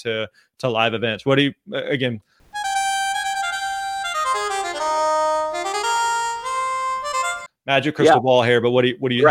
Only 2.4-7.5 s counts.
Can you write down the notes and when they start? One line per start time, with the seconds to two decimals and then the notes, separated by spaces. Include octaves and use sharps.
2.55 G#5
2.64 G5
2.75 G5
3.15 G#5
3.25 G5
3.35 G5
3.43 F5
3.52 G5
4.04 F5
4.14 D#5
4.25 C5
4.34 G#4
4.50 G4
4.64 F4
4.74 D4
4.80 D#4
5.53 F4
5.64 G4
5.74 G#4
5.83 A#4
6.44 C5
7.03 D5
7.13 C5
7.23 F5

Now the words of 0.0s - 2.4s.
to to live events what do you again